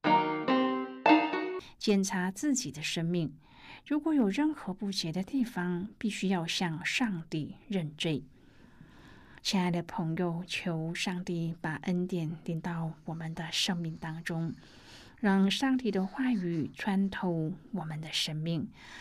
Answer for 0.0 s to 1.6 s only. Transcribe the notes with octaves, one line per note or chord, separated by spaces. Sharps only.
D#3 F#3 A#3 D#4
C4 G4
D#4 F5 A5
F#4